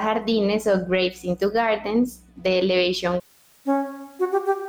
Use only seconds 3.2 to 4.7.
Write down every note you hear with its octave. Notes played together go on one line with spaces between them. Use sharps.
C#4
F#4
G4
G4